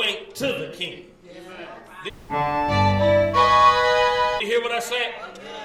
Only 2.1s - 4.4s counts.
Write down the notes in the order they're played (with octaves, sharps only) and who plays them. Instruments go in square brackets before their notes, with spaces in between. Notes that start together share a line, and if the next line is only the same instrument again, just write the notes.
[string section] D3 [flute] A5
[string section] G1 D5 B6
[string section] E4 [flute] D5
[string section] B4 D#5 G#5 [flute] C#6
[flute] B5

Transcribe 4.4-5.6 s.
you hear what I said?